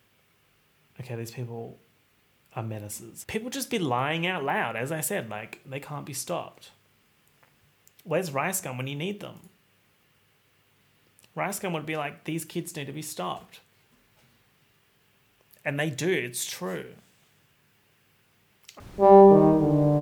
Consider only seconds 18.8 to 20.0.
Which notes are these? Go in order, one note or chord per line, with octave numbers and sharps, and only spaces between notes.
G3
D#3
D3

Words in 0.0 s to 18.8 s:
Okay, these people are menaces. People just be lying out loud, as I said, like, they can't be stopped. Where's Rice Gum when you need them? Rice Gum would be like, these kids need to be stopped. And they do, it's true. I